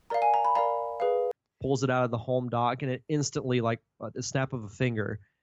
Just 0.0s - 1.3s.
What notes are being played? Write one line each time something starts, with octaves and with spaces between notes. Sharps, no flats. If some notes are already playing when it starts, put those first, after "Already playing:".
A#4 D5 F5 A#5
G#5
A#5
B5
A#4 D5 F5 A#5
G#4 B4 F5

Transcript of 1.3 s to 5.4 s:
pulls it out of the home dock and it instantly like a snap of a finger,